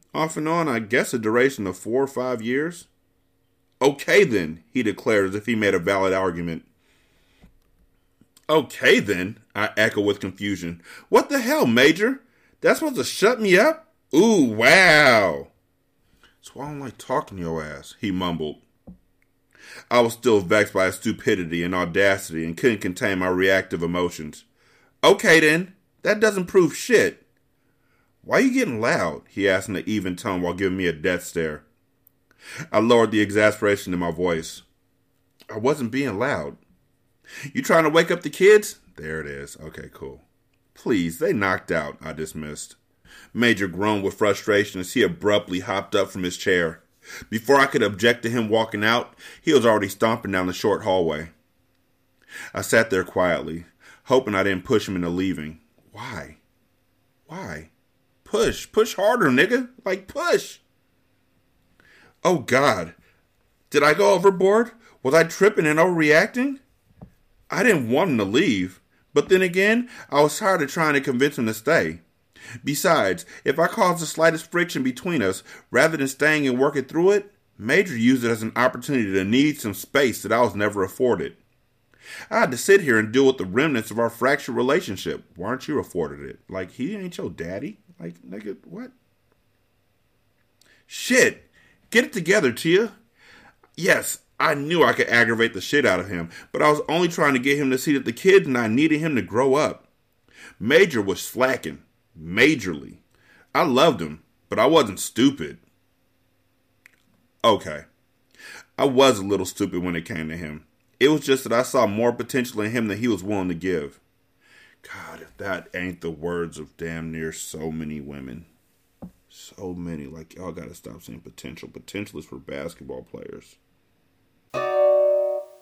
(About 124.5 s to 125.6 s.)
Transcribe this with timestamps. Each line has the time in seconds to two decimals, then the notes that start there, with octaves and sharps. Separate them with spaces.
124.54 D#4 F#4 D5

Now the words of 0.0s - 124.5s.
Off and on, I guess a duration of four or five years. Okay, then, he declared as if he made a valid argument. Okay, then, I echoed with confusion. What the hell, Major? That's supposed to shut me up? Ooh, wow. So I don't like talking to your ass, he mumbled. I was still vexed by his stupidity and audacity and couldn't contain my reactive emotions. Okay then, that doesn't prove shit. Why are you getting loud? he asked in an even tone while giving me a death stare. I lowered the exasperation in my voice. I wasn't being loud. You trying to wake up the kids? There it is. Okay, cool. Please, they knocked out, I dismissed. Major groaned with frustration as he abruptly hopped up from his chair. Before I could object to him walking out, he was already stomping down the short hallway. I sat there quietly, hoping I didn't push him into leaving. Why? Why? Push. Push harder, nigga. Like, push. Oh, God. Did I go overboard? Was I tripping and overreacting? I didn't want him to leave, but then again, I was tired of trying to convince him to stay. Besides, if I caused the slightest friction between us, rather than staying and working through it, Major used it as an opportunity to need some space that I was never afforded. I had to sit here and deal with the remnants of our fractured relationship. Why aren't you afforded it? Like, he ain't your daddy? Like, nigga, what? Shit! Get it together, Tia. Yes, I knew I could aggravate the shit out of him, but I was only trying to get him to see that the kids and I needed him to grow up. Major was slacking majorly. I loved him, but I wasn't stupid. Okay. I was a little stupid when it came to him. It was just that I saw more potential in him than he was willing to give. God, if that ain't the words of damn near so many women. So many. Like, y'all gotta stop saying potential. Potential is for basketball players,